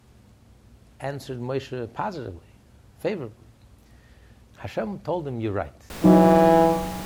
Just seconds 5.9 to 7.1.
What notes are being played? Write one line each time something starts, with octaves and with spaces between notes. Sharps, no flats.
E3 F#3 D#4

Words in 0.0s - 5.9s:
answered Moshe positively, favorably. Hashem told him, You're right.